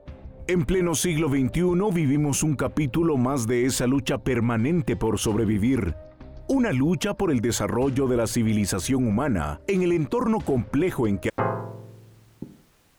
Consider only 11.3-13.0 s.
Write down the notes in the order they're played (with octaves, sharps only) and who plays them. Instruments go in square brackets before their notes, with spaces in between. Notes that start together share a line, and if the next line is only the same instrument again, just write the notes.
[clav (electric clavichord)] A2 C3 E3 F3 G#4